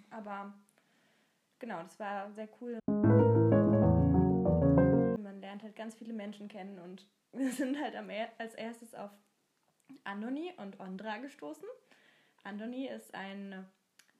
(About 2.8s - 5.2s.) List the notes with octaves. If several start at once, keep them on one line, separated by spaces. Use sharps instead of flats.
G#3
A2
B4
A2 A#4
E3 A#4
G#3 C#5
C#5
A2
C#5
E2
C#3
F#3
A#3
E2 D5
C#3 C#5
F#3 C5
A#3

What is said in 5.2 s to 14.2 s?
Man lernt halt ganz viele Menschen kennen. Und wir sind halt als erstes auf Andoni und Ondra gestoßen. Andoni ist ein